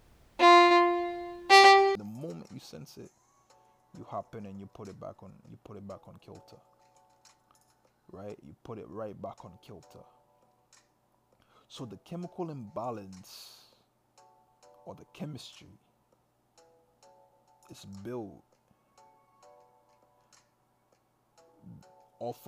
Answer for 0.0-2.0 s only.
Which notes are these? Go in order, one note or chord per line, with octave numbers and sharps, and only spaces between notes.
F4
G4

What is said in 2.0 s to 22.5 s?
the moment you sense it you hop in and you put it back on you put it back on kilter right? You put it right back on kilter. So the chemical imbalance or the chemistry is built off